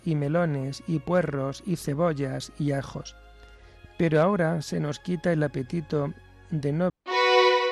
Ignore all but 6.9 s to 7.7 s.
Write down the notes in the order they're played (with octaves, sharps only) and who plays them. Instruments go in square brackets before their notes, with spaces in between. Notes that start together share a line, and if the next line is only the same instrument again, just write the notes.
[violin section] F#4 B4 B5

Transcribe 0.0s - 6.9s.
y melones y puerros y cebollas y ajos? Pero ahora se nos quita el apetito de no